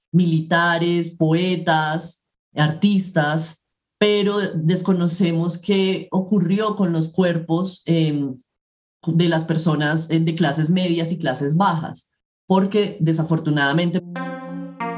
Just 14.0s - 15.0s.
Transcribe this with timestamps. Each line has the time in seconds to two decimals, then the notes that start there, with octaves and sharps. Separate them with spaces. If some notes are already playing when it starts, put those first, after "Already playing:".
Already playing: F3
14.16 C4 C#4
14.48 C#4
14.80 F3 A#3